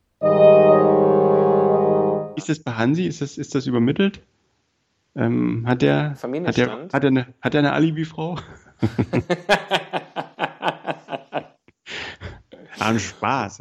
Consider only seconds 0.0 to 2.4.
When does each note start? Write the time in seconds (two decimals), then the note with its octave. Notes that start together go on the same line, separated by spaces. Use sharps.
0.23 G#2 D#3 G3 D#5
0.71 C#5
1.68 D#5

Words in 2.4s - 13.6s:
ist das bei Hansi? Ist das, ist das übermittelt? Ähm, hat der, hat der, hat er eine, hat er eine Alibi-Frau? An Spaß.